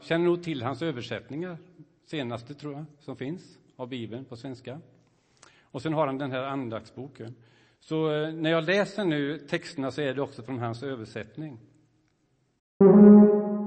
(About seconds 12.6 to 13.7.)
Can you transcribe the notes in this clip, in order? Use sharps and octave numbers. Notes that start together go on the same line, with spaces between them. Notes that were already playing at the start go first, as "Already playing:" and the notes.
G3
F#3
G#3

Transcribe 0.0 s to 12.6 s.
känner nog till hans översättningar, senaste tror jag, som finns av Bibeln på svenska. Och sen har han den här andaktsboken. Så eh, när jag läser nu texterna så är det också från hans översättning.